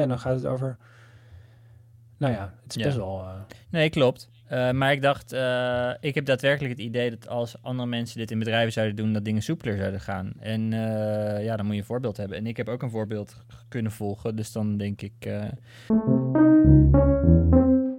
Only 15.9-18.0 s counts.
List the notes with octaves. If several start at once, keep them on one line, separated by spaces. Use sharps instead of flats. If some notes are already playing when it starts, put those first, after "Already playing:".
Already playing: A3
C3
D#4
C#2
C#4
E2
C4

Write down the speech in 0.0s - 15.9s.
En dan gaat het over... Nou ja, het is Ja. best wel... eh, Nee, klopt. Eh, maar ik dacht, eh, ik heb daadwerkelijk het idee dat als andere mensen dit in bedrijven zouden doen, dat dingen soepeler zouden gaan. En eh, ja, dan moet je een voorbeeld hebben. En ik heb ook een voorbeeld kunnen volgen. Dus dan denk ik,